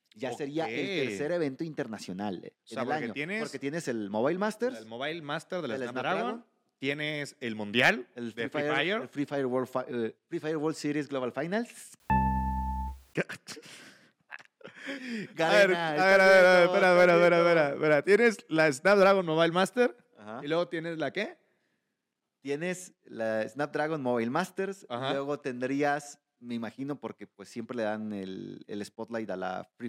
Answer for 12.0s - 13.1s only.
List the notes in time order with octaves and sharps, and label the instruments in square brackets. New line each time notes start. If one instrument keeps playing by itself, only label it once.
[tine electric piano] C2 A5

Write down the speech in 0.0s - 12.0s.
Ya sería el tercer evento internacional eh, O sea, en el porque año. tienes- porque tienes el Mobile Masters, El Mobile Master de la Snapdragon. Tienes el Mundial el de Free Free Fire. el Free Fire World, eh, Free Fire World Series Global Finals.